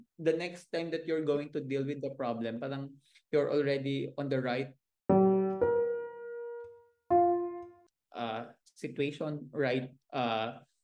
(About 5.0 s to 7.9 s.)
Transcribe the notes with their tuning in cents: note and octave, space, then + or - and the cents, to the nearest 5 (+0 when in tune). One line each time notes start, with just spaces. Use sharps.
G3 -40
A#4 +25
F4 +0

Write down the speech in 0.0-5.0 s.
the next time that you're going to deal with the problem, parang you're already on the right